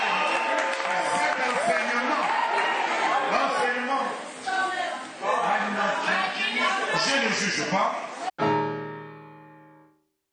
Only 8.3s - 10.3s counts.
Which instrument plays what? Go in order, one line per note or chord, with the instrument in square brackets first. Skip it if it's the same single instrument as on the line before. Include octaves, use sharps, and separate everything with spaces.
[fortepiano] D#2 A#2 G#3 E5 A#5